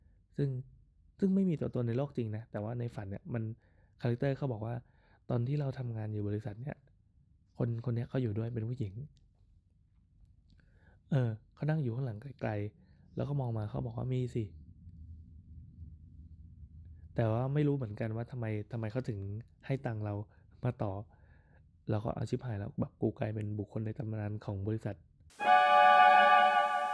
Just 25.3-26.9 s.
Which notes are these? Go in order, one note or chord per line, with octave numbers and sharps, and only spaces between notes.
D5 F#5 G#5